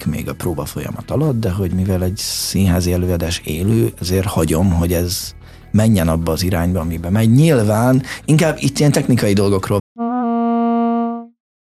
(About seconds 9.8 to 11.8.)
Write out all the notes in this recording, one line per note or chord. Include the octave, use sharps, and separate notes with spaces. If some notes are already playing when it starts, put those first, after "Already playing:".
A#3
B3
A#3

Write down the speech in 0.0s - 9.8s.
még a próba folyamat alatt, de hogy mivel egy színházi előadás élő, ezért hagyom, hogy ez menjen abba az irányba, amibe megy. Nyilván inkább itt ilyen technikai dolgokról